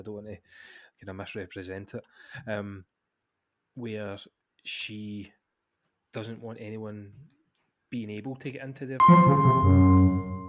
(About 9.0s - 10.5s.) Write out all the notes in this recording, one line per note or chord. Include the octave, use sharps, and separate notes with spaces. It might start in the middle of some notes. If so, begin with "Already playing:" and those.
Already playing: C6
F3
C#3
C3
F#2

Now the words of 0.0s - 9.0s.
I don't want to kind of misrepresent it. Um, where she doesn't want anyone being able to get into their